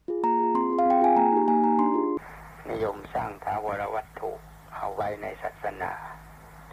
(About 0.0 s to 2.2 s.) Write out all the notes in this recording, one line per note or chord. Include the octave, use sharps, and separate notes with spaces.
F4 G#4
A#3 A#5
F4 G#4
C4 C6
F4 G#4
F5
C4 G5
F4 G#4 G#5
A#3 A#5
D#4 G4
A#3 G#5
D#4 G4 A#5
D4 C6
F4 G#4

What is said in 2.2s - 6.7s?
นิยมสร้างท้าวรวัตถุเอาไว้ในศาสนา